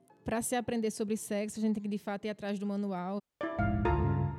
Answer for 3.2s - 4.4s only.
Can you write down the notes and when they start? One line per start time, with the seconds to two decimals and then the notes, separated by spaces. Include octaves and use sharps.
3.41 E4 D5
3.59 E1 A#1 G#2 F5
3.85 G#1 D2 F4 A4 A#5
4.00 G2 A#2 C#3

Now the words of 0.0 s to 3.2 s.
para se aprender sobre sexo, a gente tem que de fato ir atrás do manual,